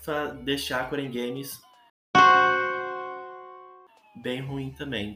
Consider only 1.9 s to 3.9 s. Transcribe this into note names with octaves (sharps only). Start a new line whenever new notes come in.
F#4 C5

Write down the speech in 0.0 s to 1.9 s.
deixar a Aquarium Games